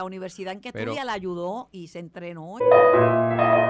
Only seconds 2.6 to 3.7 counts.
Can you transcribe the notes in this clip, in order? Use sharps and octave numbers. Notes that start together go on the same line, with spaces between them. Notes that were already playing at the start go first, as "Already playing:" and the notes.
Already playing: A#2 B4 C#5
D#5
A#2 E5
E5
D#5
D#5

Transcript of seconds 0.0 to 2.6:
universidad en que Pero- estudia la ayudó y se entrenó